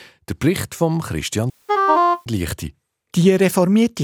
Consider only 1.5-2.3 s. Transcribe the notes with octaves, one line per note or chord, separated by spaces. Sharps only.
G#4
G4
D#4
F4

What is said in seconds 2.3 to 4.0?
Lichti. Die reformierte